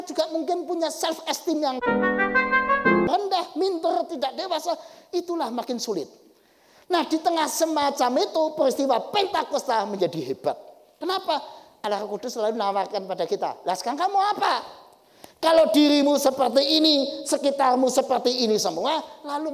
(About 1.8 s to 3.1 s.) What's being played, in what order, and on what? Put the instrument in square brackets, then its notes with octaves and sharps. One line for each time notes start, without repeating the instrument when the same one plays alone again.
[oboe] B4
[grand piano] G#3 B3 D4 [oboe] A#4
[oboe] F#4
G4
C5
C5
C#5
[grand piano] F3 G#3 C4 E4 A4 [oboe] C5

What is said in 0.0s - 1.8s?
juga mungkin punya self esteem yang